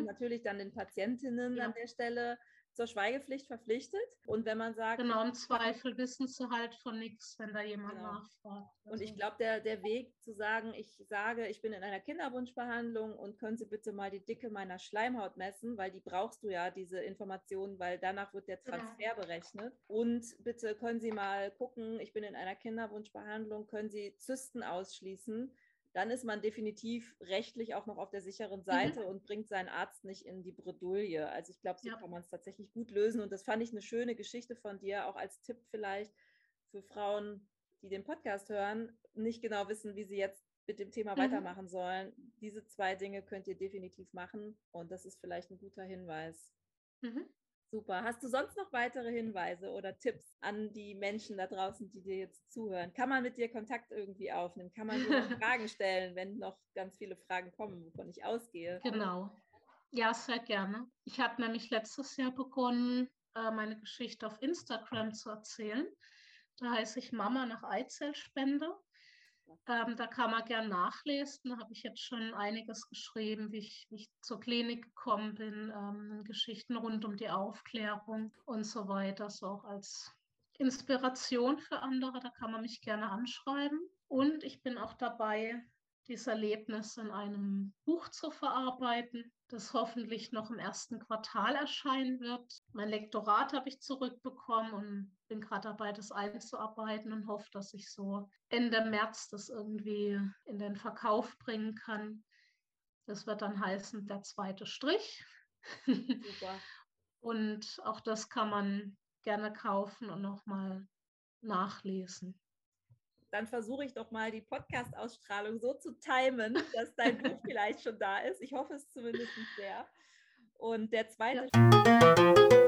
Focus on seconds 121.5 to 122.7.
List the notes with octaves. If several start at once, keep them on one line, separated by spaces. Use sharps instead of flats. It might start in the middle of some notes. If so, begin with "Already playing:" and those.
A#2
G#4
A#3
E3
F3
G#4
B3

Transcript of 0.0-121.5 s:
sind natürlich dann den Patientinnen ja. an der Stelle zur Schweigepflicht verpflichtet. Und wenn man sagt. Genau, im Zweifel wissen sie halt von nichts, wenn da jemand genau. nachfragt. Also. Und ich glaube, der, der Weg zu sagen, ich sage, ich bin in einer Kinderwunschbehandlung und können Sie bitte mal die Dicke meiner Schleimhaut messen, weil die brauchst du ja, diese Informationen, weil danach wird der. Transfer genau. berechnet. Und bitte können Sie mal gucken, ich bin in einer Kinderwunschbehandlung, können Sie Zysten ausschließen dann ist man definitiv rechtlich auch noch auf der sicheren Seite mhm. und bringt seinen Arzt nicht in die Bredouille. Also ich glaube, so ja. kann man es tatsächlich gut lösen. Und das fand ich eine schöne Geschichte von dir, auch als Tipp vielleicht für Frauen, die den Podcast hören, nicht genau wissen, wie sie jetzt mit dem Thema mhm. weitermachen sollen. Diese zwei Dinge könnt ihr definitiv machen und das ist vielleicht ein guter Hinweis. Mhm. Super. Hast du sonst noch weitere Hinweise oder Tipps an die Menschen da draußen, die dir jetzt zuhören? Kann man mit dir Kontakt irgendwie aufnehmen? Kann man dir Fragen stellen, wenn noch ganz viele Fragen kommen, wovon ich ausgehe? Genau. Ja, sehr gerne. Ich habe nämlich letztes Jahr begonnen, äh, meine Geschichte auf Instagram zu erzählen. Da heiße ich Mama nach Eizellspende. Ähm, da kann man gern nachlesen. Da habe ich jetzt schon einiges geschrieben, wie ich, wie ich zur Klinik gekommen bin, ähm, Geschichten rund um die Aufklärung und so weiter, so auch als Inspiration für andere. Da kann man mich gerne anschreiben. Und ich bin auch dabei, dieses Erlebnis in einem Buch zu verarbeiten, das hoffentlich noch im ersten Quartal erscheinen wird. Mein Lektorat habe ich zurückbekommen und bin gerade dabei, das einzuarbeiten und hoffe, dass ich so Ende März das irgendwie in den Verkauf bringen kann. Das wird dann heißen, der zweite Strich. Super. und auch das kann man gerne kaufen und nochmal nachlesen dann versuche ich doch mal die Podcast-Ausstrahlung so zu timen, dass dein Buch vielleicht schon da ist. Ich hoffe es zumindest sehr. Und der zweite ja.